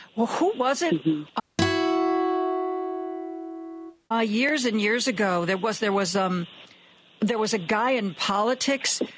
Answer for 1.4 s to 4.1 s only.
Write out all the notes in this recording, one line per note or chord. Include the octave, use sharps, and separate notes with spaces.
E4 F#4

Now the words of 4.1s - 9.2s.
Uh, years and years ago, there was, there was, um, there was a guy in politics